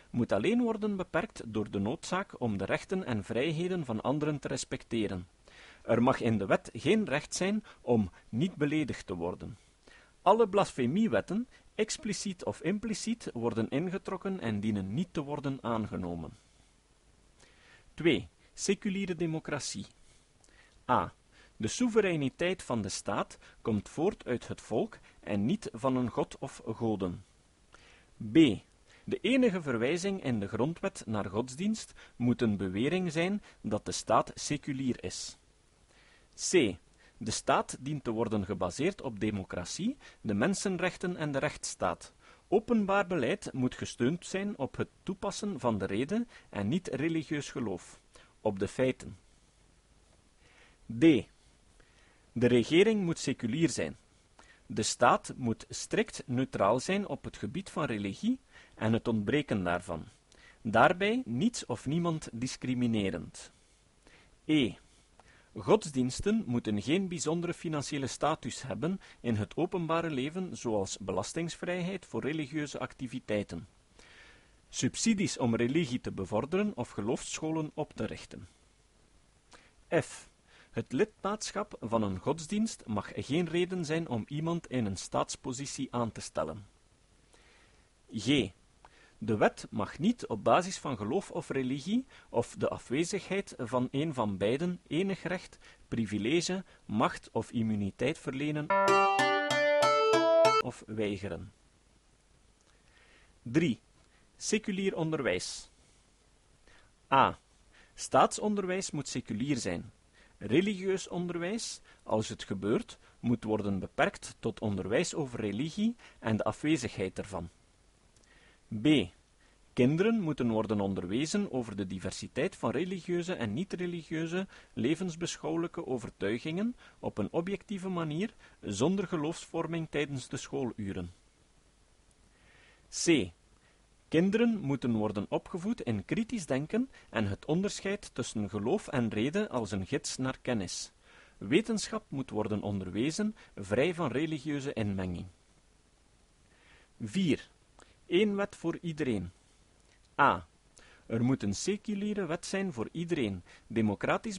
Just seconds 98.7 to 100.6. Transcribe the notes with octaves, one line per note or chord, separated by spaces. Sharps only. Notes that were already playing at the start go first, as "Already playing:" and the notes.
Already playing: G3
G4
D4
D4
A4
E4
A4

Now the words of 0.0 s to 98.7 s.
moet alleen worden beperkt door de noodzaak om de rechten en vrijheden van anderen te respecteren. Er mag in de wet geen recht zijn om niet beledigd te worden. Alle blasfemiewetten, expliciet of impliciet, worden ingetrokken en dienen niet te worden aangenomen. 2. Seculiere democratie. A. De soevereiniteit van de staat komt voort uit het volk en niet van een god of goden. B. De enige verwijzing in de grondwet naar godsdienst moet een bewering zijn dat de staat seculier is. C. De staat dient te worden gebaseerd op democratie, de mensenrechten en de rechtsstaat. Openbaar beleid moet gesteund zijn op het toepassen van de reden en niet religieus geloof, op de feiten. D. De regering moet seculier zijn. De staat moet strikt neutraal zijn op het gebied van religie en het ontbreken daarvan. Daarbij niets of niemand discriminerend. E. Godsdiensten moeten geen bijzondere financiële status hebben in het openbare leven, zoals belastingsvrijheid voor religieuze activiteiten, subsidies om religie te bevorderen of geloofsscholen op te richten. F. Het lidmaatschap van een godsdienst mag geen reden zijn om iemand in een staatspositie aan te stellen. G. De wet mag niet op basis van geloof of religie of de afwezigheid van een van beiden enig recht, privilege, macht of immuniteit verlenen